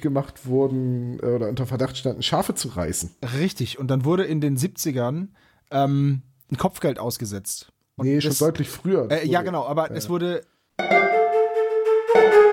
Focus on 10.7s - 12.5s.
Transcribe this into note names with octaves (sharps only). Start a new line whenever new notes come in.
F#5
G4 F5
A4
A4
A4
A4
A4
A#4
A4 F#5
G#4